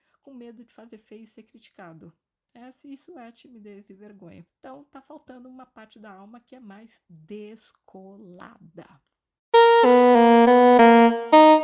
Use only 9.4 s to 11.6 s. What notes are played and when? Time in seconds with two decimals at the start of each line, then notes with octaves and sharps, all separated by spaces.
9.54 A#4
9.85 B3
10.15 A#3
10.47 B3
10.79 A#3
11.33 D#4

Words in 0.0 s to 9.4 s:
com medo de fazer feio e ser criticado. Essa, isso é timidez e vergonha. Então tá faltando uma parte da alma que é mais descolada.